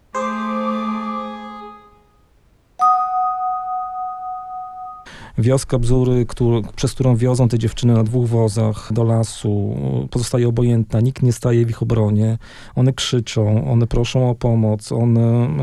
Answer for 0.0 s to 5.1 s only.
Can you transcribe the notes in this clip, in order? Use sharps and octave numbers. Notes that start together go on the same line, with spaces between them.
A3 G#4 C5 D6
F#5 D#6